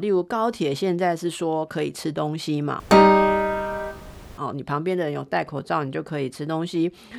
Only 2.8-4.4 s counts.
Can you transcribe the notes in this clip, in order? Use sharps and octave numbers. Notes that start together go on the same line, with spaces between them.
G3 D#4